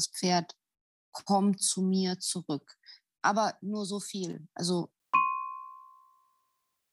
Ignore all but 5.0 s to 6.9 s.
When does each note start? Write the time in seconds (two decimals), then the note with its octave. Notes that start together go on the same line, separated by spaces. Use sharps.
5.14 C6 C#6 D#7